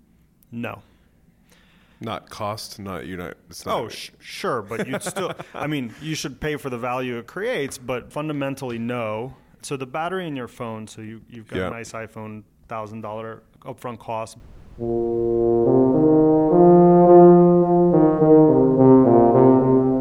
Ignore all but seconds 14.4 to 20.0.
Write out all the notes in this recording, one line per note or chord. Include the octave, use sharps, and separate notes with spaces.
A#2
C3
D#3
F3
F3
F3
D#3
D#3
C3
C3
A#2
C3
C3